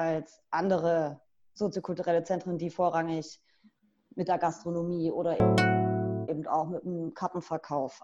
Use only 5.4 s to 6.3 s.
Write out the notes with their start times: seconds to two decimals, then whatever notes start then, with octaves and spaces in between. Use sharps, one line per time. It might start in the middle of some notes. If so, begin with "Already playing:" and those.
Already playing: A2 F#3 A3 C4 E4
5.58 F#4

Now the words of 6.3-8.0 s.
eben auch mit dem Kartenverkauf